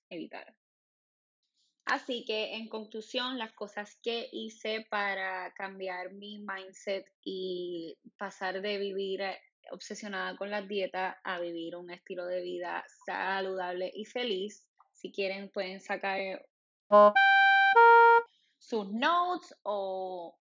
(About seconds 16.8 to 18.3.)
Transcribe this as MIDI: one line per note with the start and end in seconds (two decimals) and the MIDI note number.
16.92 17.08 56
17.16 17.72 79
17.75 18.18 70